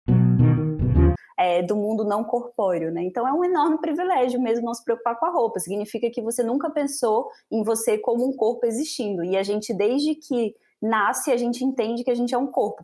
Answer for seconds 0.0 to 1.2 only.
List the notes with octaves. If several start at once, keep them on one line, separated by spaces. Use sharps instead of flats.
B2 F#3
B2 D#3
D#3
F#1 B2
D#2 C#3 F3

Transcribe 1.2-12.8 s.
é, do mundo não corpóreo, né? Então é um enorme privilégio mesmo não se preocupar com a roupa. Significa que você nunca pensou em você como um corpo existindo. E a gente, desde que nasce, a gente entende que a gente é um corpo,